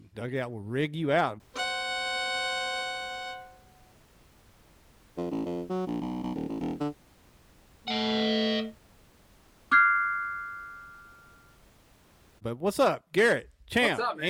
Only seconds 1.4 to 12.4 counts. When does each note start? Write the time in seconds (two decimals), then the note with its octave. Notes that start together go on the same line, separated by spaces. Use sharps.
1.56 C5 F#5
5.17 F2
5.31 A1
5.45 F2
5.70 F#3
5.87 A#1
6.01 B1
6.23 B1
6.35 D#1
6.48 A1
6.60 E1
6.80 D3
7.88 A3 D#5 F#5
9.71 D6 F6 F#6 G#6 C7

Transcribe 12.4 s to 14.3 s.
But what's up, Garrett? Champ What's up, man?